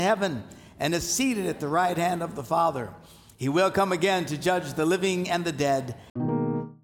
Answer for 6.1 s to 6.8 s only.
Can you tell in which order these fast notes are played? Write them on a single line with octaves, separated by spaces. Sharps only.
B2 D#3 G#3 A#3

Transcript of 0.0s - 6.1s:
heaven and is seated at the right hand of the Father. He will come again to judge the living and the dead,